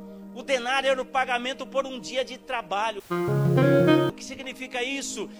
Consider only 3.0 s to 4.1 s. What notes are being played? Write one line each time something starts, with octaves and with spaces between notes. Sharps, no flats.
F3
C#3 G#3
F3
D#3 C4
F3 C#4
F3
D#4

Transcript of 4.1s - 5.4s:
O que significa isso?